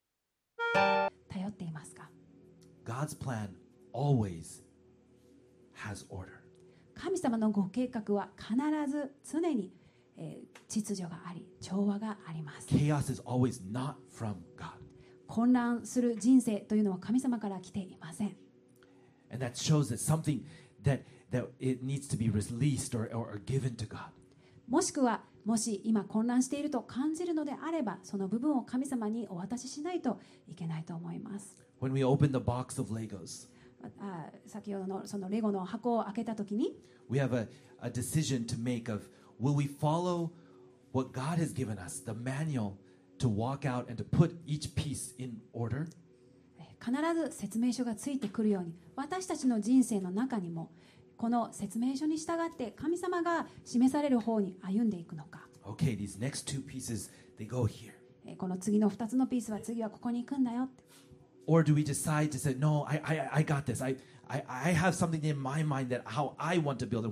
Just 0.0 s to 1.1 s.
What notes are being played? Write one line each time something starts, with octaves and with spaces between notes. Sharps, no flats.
A#4
G3 F#5 A5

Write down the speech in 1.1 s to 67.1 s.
頼っていますか？God's plan always has order. 神様のご計画は必ず常に、え、秩序があり、調和があります。混乱する人生というのは神様から来ていません And that shows that something that, that it needs to be released or, or, given to God. もしくはもし今混乱していると感じるのであればその部分を神様にお渡ししないといけないと思います When we open the box of Legos, あ先ほどのそのレゴの箱を開けた時に we have a, a decision to make of will we follow what God has given us, the manual to walk out and to put each piece in order? え必ず説明書がついてくるように私たちの人生の中にも この説明書に従って神様が示される方に歩んでいくのか Okay, these next two pieces, they go here. えこの次の2つのピースは次はここに行くんだよって Or do we decide to say, no, I, I, I got this. I, I, I have something in my mind that how I want to build it,